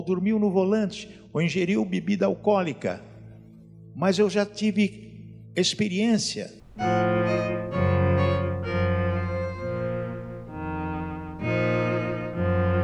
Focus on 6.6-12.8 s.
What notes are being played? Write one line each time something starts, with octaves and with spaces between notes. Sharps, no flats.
A2 F3 F#5
D#5
F#2 C#3 F3 C#5
C#5
F#2 F3 A#4
C5
A#2 F3
F2 D#3
A#2 F3 D#4
F#2 F3